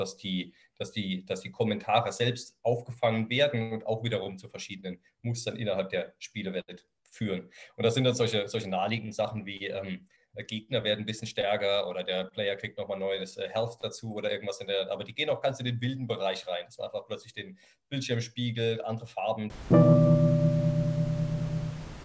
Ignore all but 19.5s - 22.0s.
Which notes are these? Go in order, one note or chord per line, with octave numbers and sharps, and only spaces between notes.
B2 D#3 E3 D5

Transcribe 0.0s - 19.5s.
dass die, dass, die, dass die Kommentare selbst aufgefangen werden und auch wiederum zu verschiedenen Mustern innerhalb der Spielewelt führen. Und das sind dann solche, solche naheliegenden Sachen wie ähm, äh, Gegner werden ein bisschen stärker oder der Player kriegt nochmal neues äh, Health dazu oder irgendwas in der, aber die gehen auch ganz in den wilden Bereich rein, dass man einfach plötzlich den Bildschirm spiegelt, andere Farben